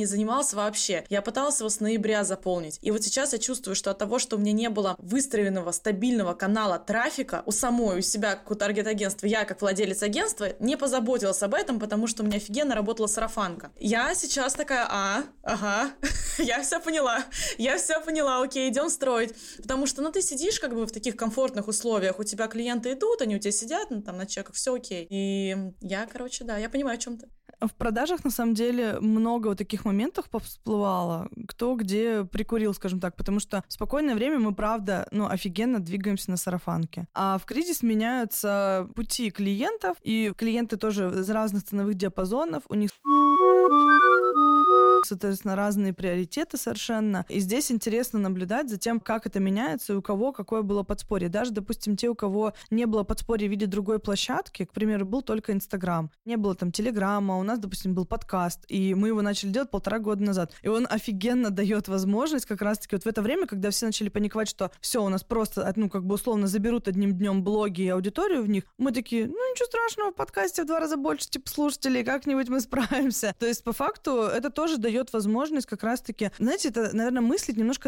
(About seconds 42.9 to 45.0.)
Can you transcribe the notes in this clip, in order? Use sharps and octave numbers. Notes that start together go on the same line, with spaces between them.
D4 C#6
F#4 B4
C#6
D4 D6
G6
F#4 B4 F#6
F6
E6
D4 D#6
F#4 B4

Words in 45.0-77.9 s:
соответственно, разные приоритеты совершенно. И здесь интересно наблюдать за тем, как это меняется и у кого какое было подспорье. Даже, допустим, те, у кого не было подспорья в виде другой площадки, к примеру, был только Инстаграм, не было там Телеграма, у нас, допустим, был подкаст, и мы его начали делать полтора года назад. И он офигенно дает возможность как раз-таки вот в это время, когда все начали паниковать, что все, у нас просто, ну, как бы условно заберут одним днем блоги и аудиторию в них, мы такие, ну, ничего страшного, в подкасте в два раза больше, типа, слушателей, как-нибудь мы справимся. То есть, по факту, это тоже дает возможность как раз-таки, знаете, это, наверное, мыслить немножко